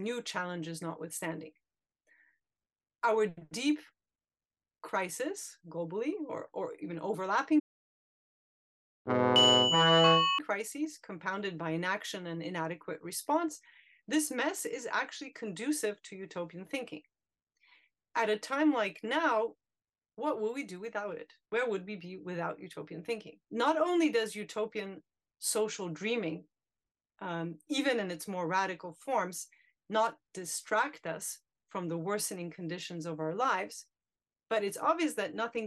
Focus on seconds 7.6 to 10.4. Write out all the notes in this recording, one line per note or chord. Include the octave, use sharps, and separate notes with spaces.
G#2 B2
F#7
E3
C#6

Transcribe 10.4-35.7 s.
crises compounded by inaction and inadequate response, this mess is actually conducive to utopian thinking. At a time like now, what will we do without it? Where would we be without utopian thinking? Not only does utopian social dreaming, um, even in its more radical forms, not distract us from the worsening conditions of our lives, but it's obvious that nothing